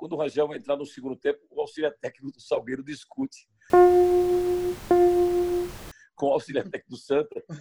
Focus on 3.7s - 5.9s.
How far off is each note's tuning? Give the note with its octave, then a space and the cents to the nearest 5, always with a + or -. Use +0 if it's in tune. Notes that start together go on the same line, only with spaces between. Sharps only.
F4 +40
F4 +20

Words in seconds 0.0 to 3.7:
Quando o Rangel vai entrar no segundo tempo, o auxiliar técnico do Salgueiro discute